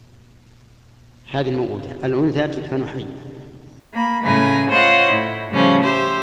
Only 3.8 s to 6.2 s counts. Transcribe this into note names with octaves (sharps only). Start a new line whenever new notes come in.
A#3 B5
A2 C#3 G#3 B4 G#5 A#5
F4 C5 C#5 D#5 F#5
A2 E4
A2 C#3 F3 G3 C#4
G4 C5 E5